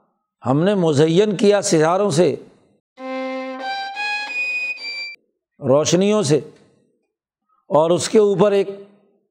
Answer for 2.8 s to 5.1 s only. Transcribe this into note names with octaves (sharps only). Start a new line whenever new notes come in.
C4
G5
G#5
D#7
D7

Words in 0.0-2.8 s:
ہم نے مزین کیا ستاروں سے،